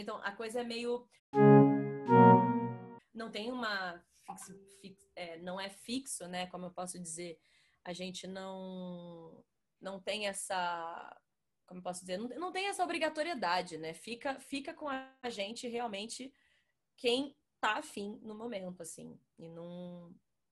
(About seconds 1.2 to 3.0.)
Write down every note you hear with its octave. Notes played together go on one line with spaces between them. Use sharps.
C#3 G#3 G#4
B2 F#3 A#3 A#4